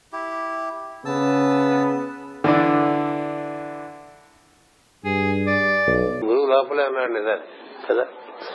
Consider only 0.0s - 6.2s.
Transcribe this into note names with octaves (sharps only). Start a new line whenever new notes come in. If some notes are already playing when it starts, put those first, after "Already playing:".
E4 G4
C#3 B3 A5 E6
D3 E3 D4
G2 G#4
D5
B1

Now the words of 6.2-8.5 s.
గురువు లోపలే ఉన్నాడు నిజాన్ని కదా?